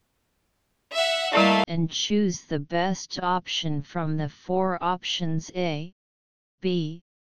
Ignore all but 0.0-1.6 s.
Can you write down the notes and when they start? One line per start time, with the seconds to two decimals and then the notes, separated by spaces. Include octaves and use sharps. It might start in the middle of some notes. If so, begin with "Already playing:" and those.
0.94 E5 F#5
1.33 G3 A3 A#3 E4 D5 F5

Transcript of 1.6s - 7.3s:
and choose the best option from the four options A, B,